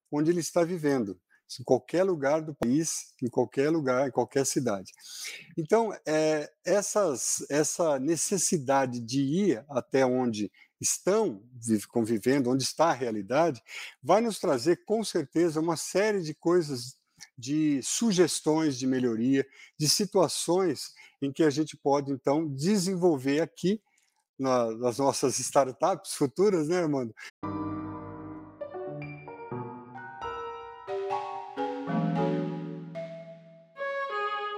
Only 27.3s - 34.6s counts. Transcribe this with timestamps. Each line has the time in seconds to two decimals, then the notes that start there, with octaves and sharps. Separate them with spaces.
27.43 G#1 G2 D#3 D#4 B5 D6
28.61 D5
28.74 F#4
28.87 D3
29.02 D7
29.28 A#4
29.51 B2
29.95 G5 A#5 F#6
30.22 A#4 A#5 B5 E6 F#6
30.87 G4 D5 F#5
31.10 G5 G#5 A#5 C#6
31.57 C#4 G#4 B4 G#5
31.87 E3 F#3 G#3 A3 B3 D4
32.16 D4 F#4 A4 C#5 G#5
32.95 E5
33.78 C#5
34.12 G#4